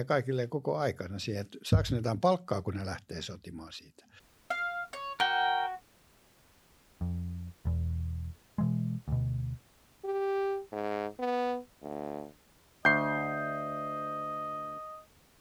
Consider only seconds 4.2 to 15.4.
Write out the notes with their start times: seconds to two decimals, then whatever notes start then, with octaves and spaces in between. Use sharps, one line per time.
4.50 F5
4.93 C#5
5.20 F#4 A#4 G5
7.01 F2
7.65 E1 E2
8.58 B2 E3 G#3
9.08 D2 B2
10.05 G4
10.72 G#2
11.19 B3
11.82 D2
12.85 D2 D#5 G6 C7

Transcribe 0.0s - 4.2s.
kaikille koko aikana siihen, että saako ne jotain palkkaa, kun ne lähtee sotimaan siitä.